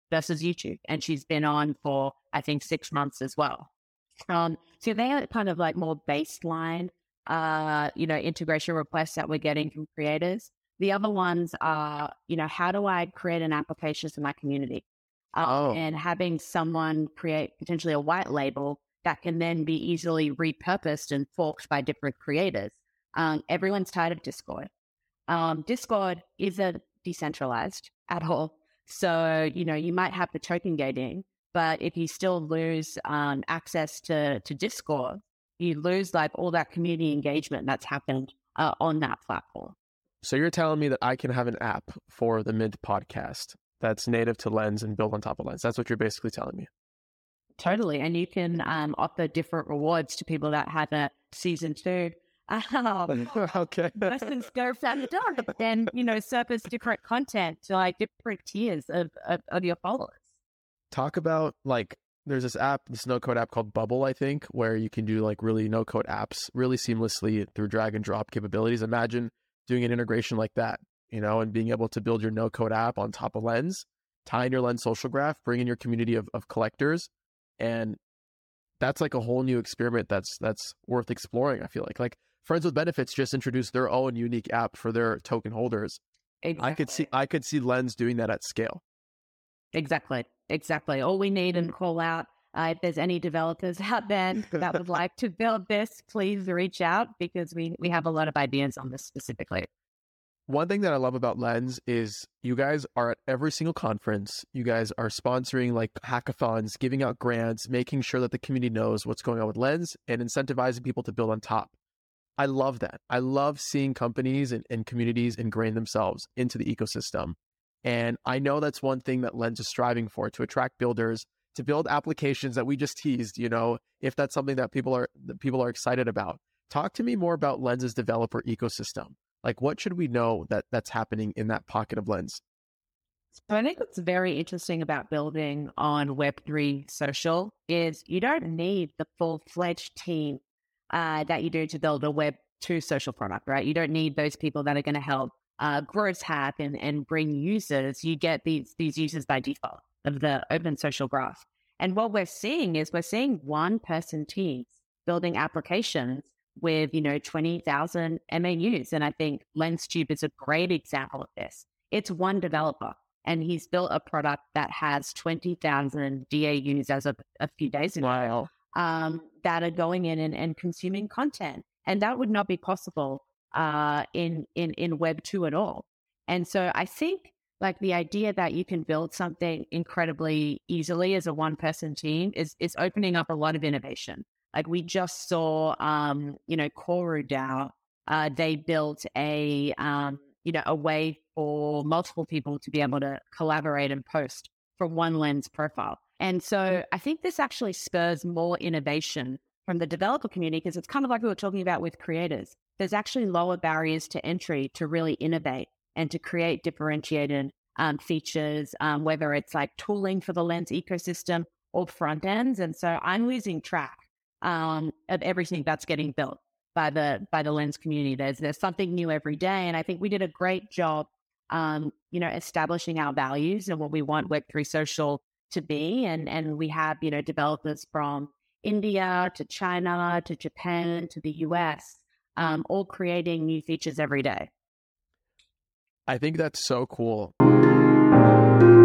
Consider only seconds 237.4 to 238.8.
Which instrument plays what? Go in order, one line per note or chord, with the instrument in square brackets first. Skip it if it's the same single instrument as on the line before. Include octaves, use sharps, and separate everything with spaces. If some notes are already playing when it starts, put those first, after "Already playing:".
Already playing: [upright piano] C3 D#3 G#3 C4 F4
[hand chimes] D#4
[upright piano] A#2 G#3 C4 G4
[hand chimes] F4